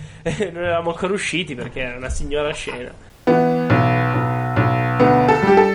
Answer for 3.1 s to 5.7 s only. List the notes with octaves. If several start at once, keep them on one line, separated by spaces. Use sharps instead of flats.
E3 B3
B1
B1
B1
D2 B3
A4
G3 G4
A4